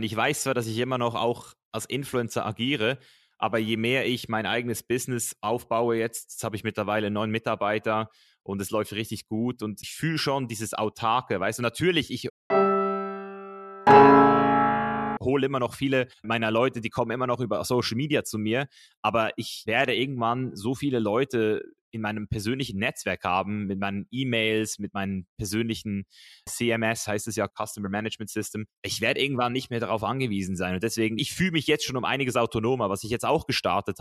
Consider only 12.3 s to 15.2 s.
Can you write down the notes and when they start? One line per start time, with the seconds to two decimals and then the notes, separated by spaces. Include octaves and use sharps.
12.50 G3 E5
13.87 A1 C#3 G#5 B5 E6